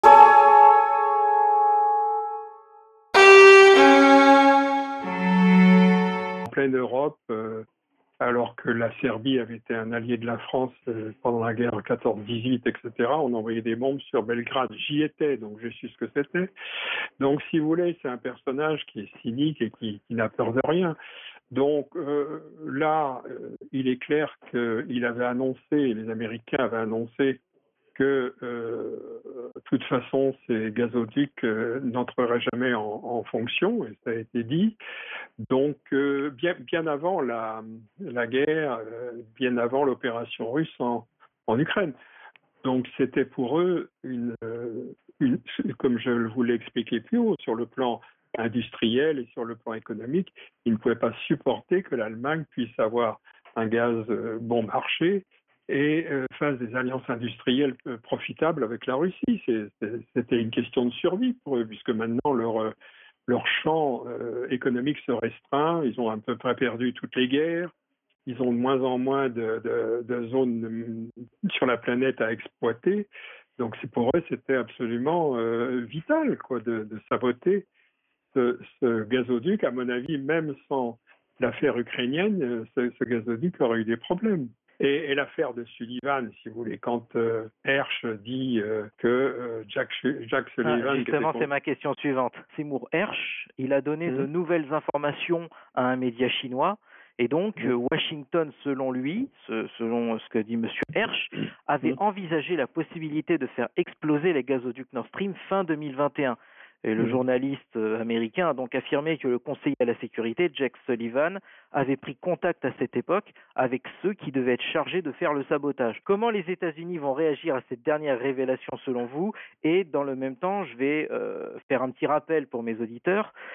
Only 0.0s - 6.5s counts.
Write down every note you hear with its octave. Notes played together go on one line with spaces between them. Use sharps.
G#4 A4 C#5 G#5
G4
C#4
F#3 A4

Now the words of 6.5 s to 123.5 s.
pleine Europe, euh, alors que la Serbie avait été un allié de la France euh, pendant la guerre 14-18, etc. On envoyait des bombes sur Belgrade. J'y étais, donc je sais ce que c'était. Donc, si vous voulez, c'est un personnage qui est cynique et qui, n'a peur de rien. Donc euh, là, il est clair qu'il avait annoncé, les Américains avaient annoncé que euh, de toute façon ces gazoducs euh, n'entreraient jamais en, fonction et ça a été dit. Donc euh, bien avant la guerre, bien avant l'opération russe en, Ukraine. Donc c'était pour eux une comme je vous l'ai expliqué plus haut sur le plan industriel et sur le plan économique, ils ne pouvaient pas supporter que l'Allemagne puisse avoir un gaz bon marché et euh, fassent des alliances industrielles euh, profitables avec la Russie. C'était une question de survie pour eux, puisque maintenant leur, euh, leur champ économique se restreint, ils ont à peu près perdu toutes les guerres, ils ont de moins en moins de, de, de zones sur la planète à exploiter. Donc c'est pour eux, c'était absolument vital quoi, de, de saboter ce, ce, gazoduc. À mon avis, même sans l'affaire ukrainienne, ce, ce gazoduc aurait eu des problèmes. Et, l'affaire de Sullivan, si vous voulez, quand euh, Hersch dit euh, que euh, Jack, Jack, ah, Sullivan... justement, c'est ma question suivante. Seymour Hersh, il a donné de mmh. nouvelles informations à un média chinois. Et donc, mmh. Washington, selon lui, selon ce que dit M. Hersch, avait mmh. envisagé la possibilité de faire exploser les gazoducs Nord Stream fin 2021. Et le journaliste euh, américain a donc affirmé que le conseiller à la sécurité, Jack Sullivan, avait pris contact à cette époque avec ceux qui devaient être chargés de faire le sabotage. Comment les États-Unis vont réagir à cette dernière révélation selon vous? Et dans le même temps, je vais euh, faire un petit rappel pour mes auditeurs.